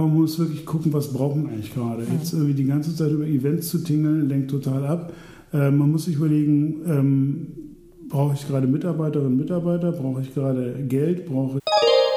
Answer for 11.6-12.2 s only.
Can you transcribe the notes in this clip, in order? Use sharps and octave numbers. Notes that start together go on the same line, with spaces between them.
D#5
G#5
D5
A#4
C5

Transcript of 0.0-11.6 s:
man muss wirklich gucken, was brauchen wir eigentlich gerade. Mhm. Jetzt irgendwie die ganze Zeit über Events zu tingeln, lenkt total ab. Äh, man muss sich überlegen, ähm, brauche ich gerade Mitarbeiterinnen und Mitarbeiter, brauche ich gerade Geld, brauche